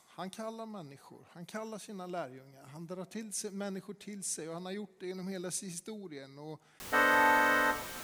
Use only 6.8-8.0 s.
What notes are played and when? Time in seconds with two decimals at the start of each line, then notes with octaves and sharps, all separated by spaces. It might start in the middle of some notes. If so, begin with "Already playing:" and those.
6.92 B3 D4 A4 C5 D#5 F#5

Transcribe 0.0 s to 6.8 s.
Han kallar människor, han kallar sina lärjungar, han drar till sig, människor till sig och han har gjort det genom hela historien och